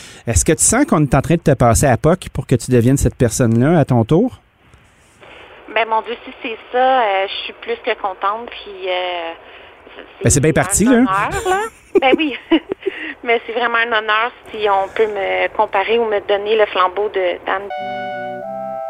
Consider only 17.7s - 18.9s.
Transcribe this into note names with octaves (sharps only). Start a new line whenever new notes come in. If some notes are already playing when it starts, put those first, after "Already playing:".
Already playing: D5 F#5
B2 G3
B2 F#3
G3 E5 G5
C3